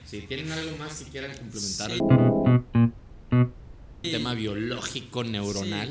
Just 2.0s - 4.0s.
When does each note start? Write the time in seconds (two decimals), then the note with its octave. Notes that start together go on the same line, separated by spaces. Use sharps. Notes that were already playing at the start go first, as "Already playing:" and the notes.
Already playing: G2 E3 G#3 C4 E4
2.10 C3
2.18 B2
2.46 B2
2.75 A#2
3.32 B2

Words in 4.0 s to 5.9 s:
el tema biológico neuronal.